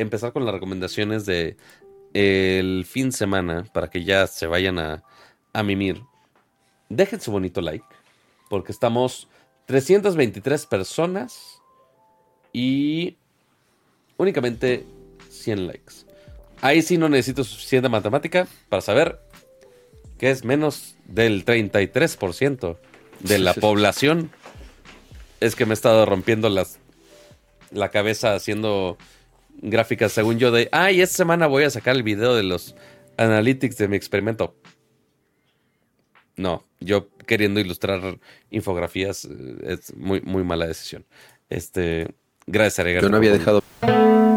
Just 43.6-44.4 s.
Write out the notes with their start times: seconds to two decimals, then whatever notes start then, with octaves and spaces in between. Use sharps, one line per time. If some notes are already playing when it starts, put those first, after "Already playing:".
43.83 A#3
43.88 A3 B3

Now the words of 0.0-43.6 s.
empezar con las recomendaciones de el fin de semana, para que ya se vayan a, a mimir, dejen su bonito like, porque estamos 323 personas y únicamente 100 likes. Ahí sí no necesito suficiente matemática para saber que es menos del 33% de la población. Es que me he estado rompiendo las, la cabeza haciendo gráficas según yo de, ay, esta semana voy a sacar el video de los analytics de mi experimento. No, yo queriendo ilustrar infografías eh, es muy, muy mala decisión. Este, gracias, Aregar. Yo no había dejado